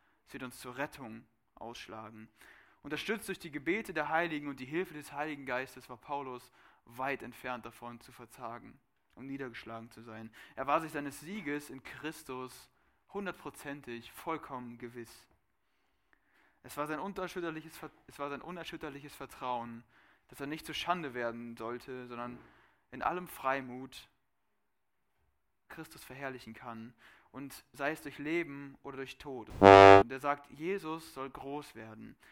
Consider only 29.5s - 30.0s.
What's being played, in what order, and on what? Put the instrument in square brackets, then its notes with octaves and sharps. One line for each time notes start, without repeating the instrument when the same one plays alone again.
[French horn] G2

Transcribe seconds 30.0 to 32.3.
Und er sagt, Jesus soll groß werden.